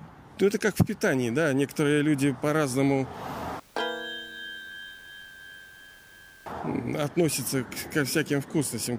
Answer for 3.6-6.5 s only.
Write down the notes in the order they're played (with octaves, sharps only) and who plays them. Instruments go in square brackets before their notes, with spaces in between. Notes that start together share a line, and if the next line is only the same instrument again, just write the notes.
[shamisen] E3 A#3 B4 [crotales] G6 G#6 G7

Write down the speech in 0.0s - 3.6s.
ну, это как в питании, да. Некоторые люди по-разному